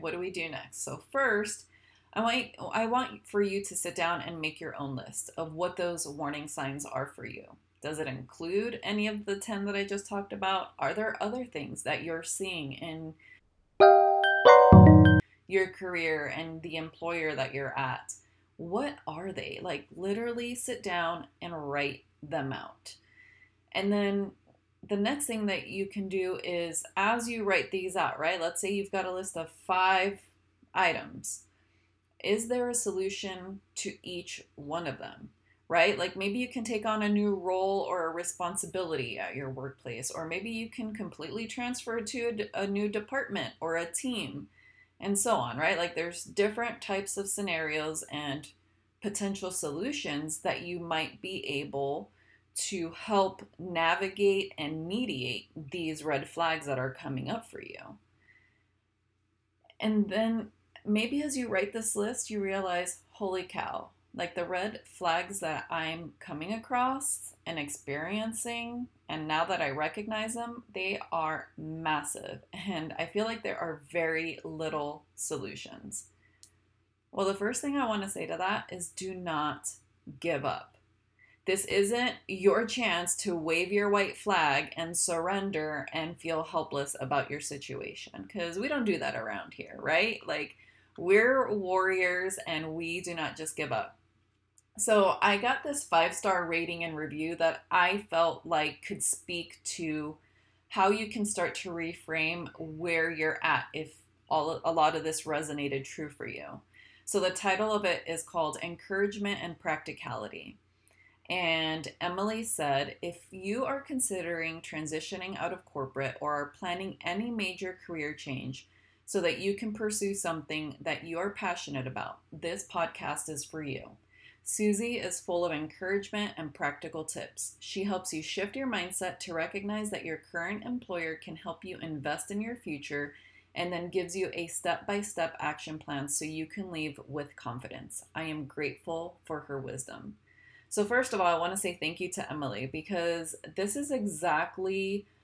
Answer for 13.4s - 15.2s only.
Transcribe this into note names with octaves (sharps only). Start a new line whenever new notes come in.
G4 D#5 F5 G5
G6
B4 C#5 D5 F#5 A#5 C6
F#2 A2 D#3 F#3
D#4
G6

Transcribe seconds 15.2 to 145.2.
your career and the employer that you're at? what are they? Like, literally sit down and write them out. And then the next thing that you can do is as you write these out, right? Let's say you've got a list of five items. Is there a solution to each one of them? Right? Like maybe you can take on a new role or a responsibility at your workplace, or maybe you can completely transfer to a, new department or a team and so on, right? Like there's different types of scenarios and potential solutions that you might be able to help navigate and mediate these red flags that are coming up for you. And then maybe as you write this list, you realize, holy cow, like the red flags that I'm coming across and experiencing, and now that I recognize them, they are massive. And I feel like there are very little solutions. Well, the first thing I want to say to that is do not give up. This isn't your chance to wave your white flag and surrender and feel helpless about your situation because we don't do that around here, right? Like, we're warriors and we do not just give up. So I got this five star rating and review that I felt like could speak to how you can start to reframe where you're at if all a lot of this resonated true for you. So the title of it is called Encouragement and Practicality. And Emily said, if you are considering transitioning out of corporate or are planning any major career change so that you can pursue something that you are passionate about, this podcast is for you. Susie is full of encouragement and practical tips. She helps you shift your mindset to recognize that your current employer can help you invest in your future and then gives you a step by step action plan so you can leave with confidence. I am grateful for her wisdom. So, first of all, I want to say thank you to Emily because this is exactly